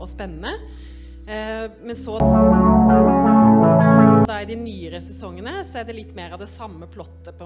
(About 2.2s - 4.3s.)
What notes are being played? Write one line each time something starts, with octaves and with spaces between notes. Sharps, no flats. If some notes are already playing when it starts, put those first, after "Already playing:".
Already playing: C#2 C#3 F#3 A3
A3
F#3
C#2
C#3
C#4
A3
A2
E3
C#4
A3